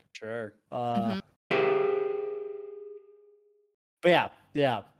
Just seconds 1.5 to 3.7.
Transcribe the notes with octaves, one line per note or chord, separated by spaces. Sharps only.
G4 G#4 A#4 C5 E5 F5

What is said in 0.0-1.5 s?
Sure. Uh, Mhm.